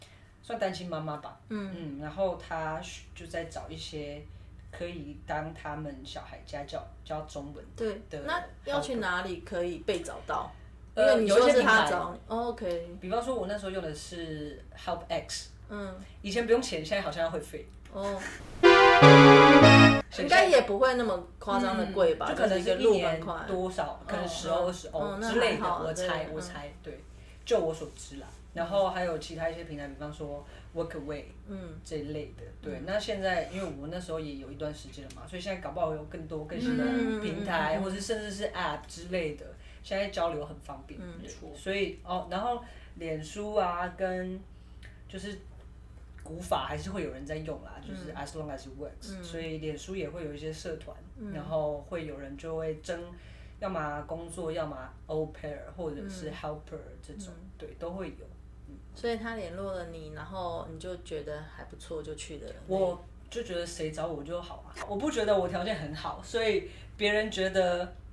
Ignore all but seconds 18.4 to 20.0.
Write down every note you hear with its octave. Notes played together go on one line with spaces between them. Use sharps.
F4 G4 B4
D3 C#4 G#4 B4 D6
A2 C#4 D#5 A#6 D#7 E7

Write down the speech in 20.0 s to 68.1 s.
应该也不会那么夸张的贵吧？就可能是一年，多少，可能十二十欧之类的，我猜我猜，对，就我所知啦。然后还有其他一些平台，比方说 Workaway，嗯，这一类的。对，那现在因为我那时候也有一段时间了嘛，所以现在搞不好有更多更新的嗯。平台，或者甚至是 App 之类的，现在交流很方便。嗯没错。所以哦，然后脸书啊，跟就是 古法还是会有人在用啦，就是嗯 as long as it works，、所以脸书也会有一些社团，然后会有人就会争，要么工作，要么 au pair 或者是 helper 这种，对，都会有。所以他联络了你，然后你就觉得还不错，就去了。我就觉得谁找我就好啊，我不觉得我条件很好，所以别人觉得